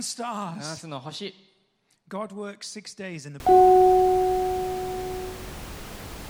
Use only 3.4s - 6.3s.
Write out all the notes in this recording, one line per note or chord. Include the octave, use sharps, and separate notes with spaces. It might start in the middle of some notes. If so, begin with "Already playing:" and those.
F#4 F#5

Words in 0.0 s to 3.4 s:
7, つの星。